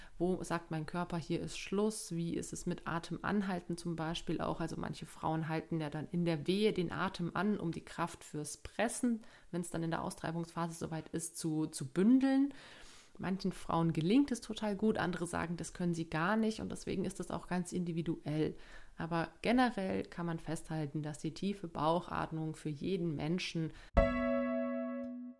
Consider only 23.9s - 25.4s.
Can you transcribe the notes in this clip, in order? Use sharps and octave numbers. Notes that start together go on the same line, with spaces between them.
B3 C#5 E5